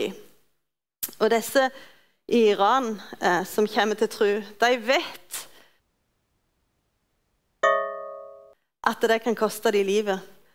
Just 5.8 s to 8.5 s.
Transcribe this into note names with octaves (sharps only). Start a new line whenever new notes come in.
G#4 C#5 D#5 E5 C#6 D#6